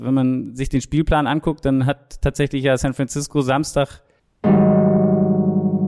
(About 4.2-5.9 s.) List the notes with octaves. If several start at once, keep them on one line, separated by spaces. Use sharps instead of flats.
G#2 D#3 F#3 G3